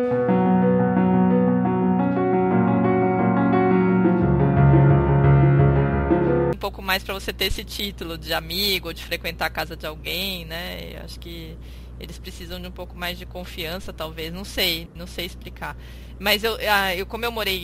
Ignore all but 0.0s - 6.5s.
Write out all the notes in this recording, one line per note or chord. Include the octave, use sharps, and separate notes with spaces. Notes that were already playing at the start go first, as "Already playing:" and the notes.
Already playing: B3
B2
F#3
B2
B3
B2
F#3
B2
B3
B2
F#3
B2
C#4
F#4
F#3
A#2
C#4
F#4
F#3
A#2
C#4
F#4
F#3
A#2
F3
C#2
C#3
C#2
F3
C#2
C#3
C#2
F3
C#2
C#3
C#2
F3
B3